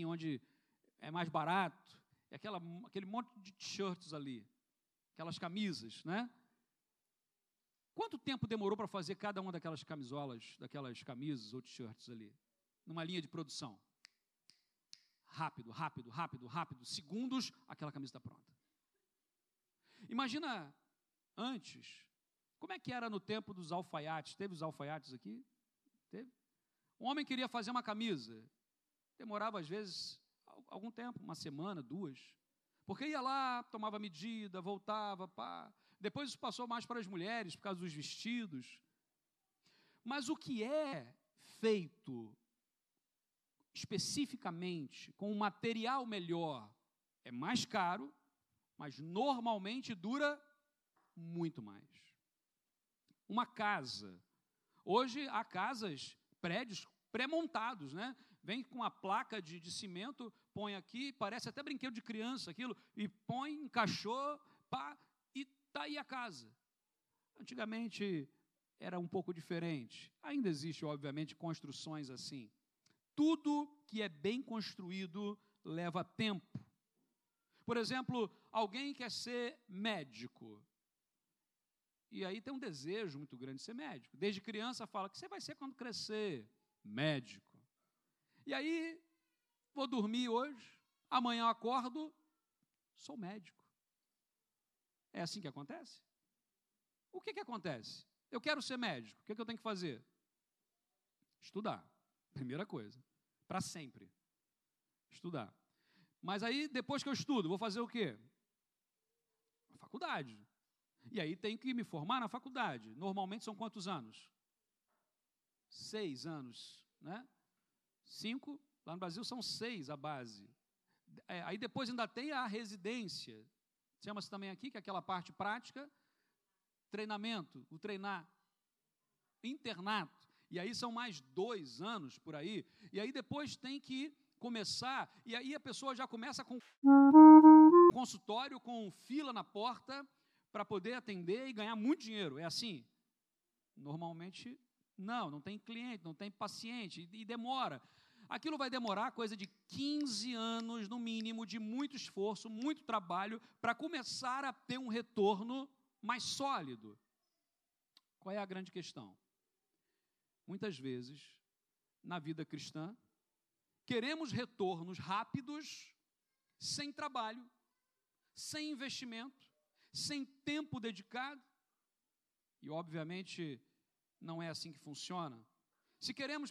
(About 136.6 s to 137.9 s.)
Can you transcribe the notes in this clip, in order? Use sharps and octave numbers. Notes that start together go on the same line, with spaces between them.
C#4
D#4
D#4
F4